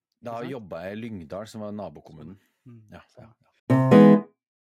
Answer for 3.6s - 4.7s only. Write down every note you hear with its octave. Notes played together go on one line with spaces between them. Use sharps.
C3
E3 G#3 B3 D#4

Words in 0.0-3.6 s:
Da jobba jeg i Lyngdal, som var nabokommunen. Mm. Ja, Så- ja.